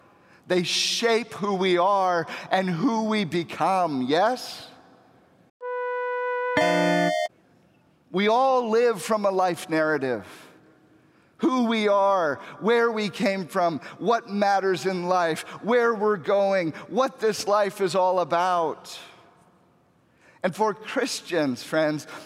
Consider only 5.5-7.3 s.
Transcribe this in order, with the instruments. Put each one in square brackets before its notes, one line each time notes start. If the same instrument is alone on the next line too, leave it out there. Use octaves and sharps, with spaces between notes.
[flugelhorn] B4
[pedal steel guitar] F3 D4 [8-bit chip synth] D#5 F5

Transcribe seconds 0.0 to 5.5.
They shape who we are and who we become, yes?